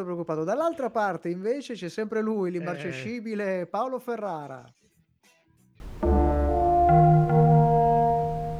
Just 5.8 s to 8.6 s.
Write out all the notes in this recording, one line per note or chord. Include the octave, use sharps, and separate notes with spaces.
C#2 D3
F4
D#3
D#3 A#3